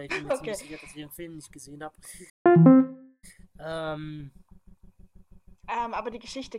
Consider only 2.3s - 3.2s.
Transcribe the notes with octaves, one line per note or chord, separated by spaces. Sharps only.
F4
E3
C4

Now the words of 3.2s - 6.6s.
Ähm, Ähm, aber die Geschichte